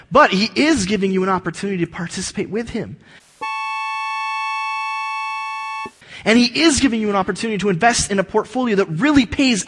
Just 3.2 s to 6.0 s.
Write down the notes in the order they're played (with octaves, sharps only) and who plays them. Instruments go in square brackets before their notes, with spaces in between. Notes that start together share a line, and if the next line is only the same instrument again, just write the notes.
[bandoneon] A5 C#6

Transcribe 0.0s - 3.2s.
But he is giving you an opportunity to participate with him.